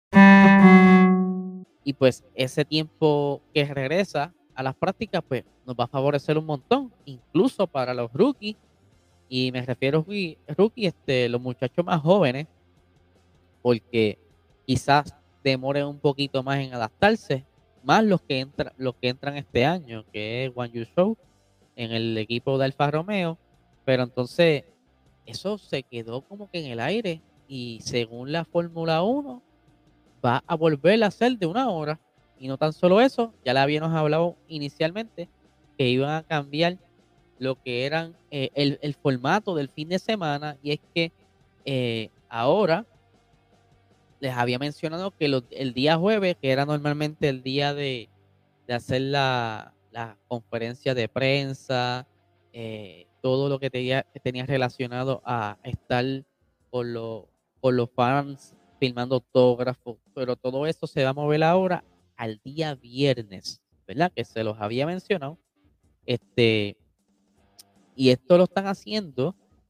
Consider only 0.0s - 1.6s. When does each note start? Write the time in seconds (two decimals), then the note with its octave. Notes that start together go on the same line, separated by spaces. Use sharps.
0.14 G3
0.60 F#3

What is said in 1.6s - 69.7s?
y pues ese tiempo que regresa a las prácticas pues nos va a favorecer un montón, incluso para los rookies y me refiero a rookies, este, los muchachos más jóvenes, porque quizás demoren un poquito más en adaptarse, más los que entran, los que entran este año, que es One You Show, en el equipo de Alfa Romeo, pero entonces eso se quedó como que en el aire y según la Fórmula 1 va a volver a ser de una hora. Y no tan solo eso, ya le habíamos hablado inicialmente que iban a cambiar lo que eran eh, el, formato del fin de semana y es que eh, ahora les había mencionado que el día jueves, que era normalmente el día de, de hacer la, las conferencias de prensa, eh, todo lo que tenía, tenía relacionado a estar con, con los fans filmando autógrafos, pero todo eso se va a mover ahora al día viernes, ¿verdad? Que se los había mencionado. Este, y esto lo están haciendo